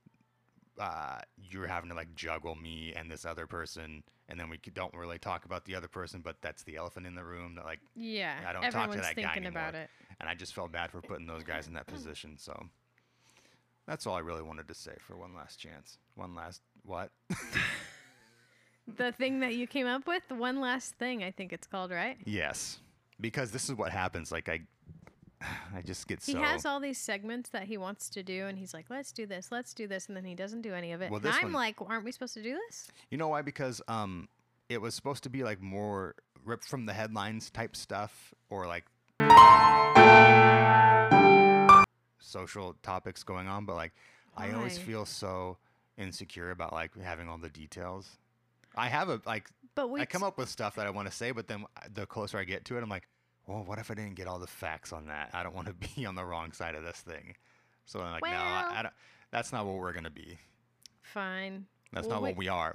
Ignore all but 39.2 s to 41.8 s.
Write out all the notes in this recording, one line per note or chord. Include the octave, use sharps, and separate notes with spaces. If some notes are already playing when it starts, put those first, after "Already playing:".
Already playing: D3 A3
A#5
C6
A#2 A3 G5
D3 G3 G5
D6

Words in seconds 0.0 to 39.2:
uh, you're having to like juggle me and this other person and then we don't really talk about the other person but that's the elephant in the room that like Yeah. i don't talk to that guy anymore about it. and i just felt bad for putting those guys in that position so that's all i really wanted to say for one last chance one last what The thing that you came up with, one last thing, I think it's called, right? yes because this is what happens like i i just get He so He has all these segments that he wants to do, and he's like, "Let's do this, let's do this," and then he doesn't do any of it. Well, And I'm one- like, "Aren't we supposed to do this?" You know why? Because um, it was supposed to be like more ripped from the headlines type stuff or like